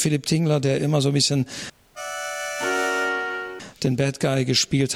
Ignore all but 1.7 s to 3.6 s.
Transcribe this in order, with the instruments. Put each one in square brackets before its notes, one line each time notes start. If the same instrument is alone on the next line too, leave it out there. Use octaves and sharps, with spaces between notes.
[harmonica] D5 E5 F#5
[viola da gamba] C#4 F#4 [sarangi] A#4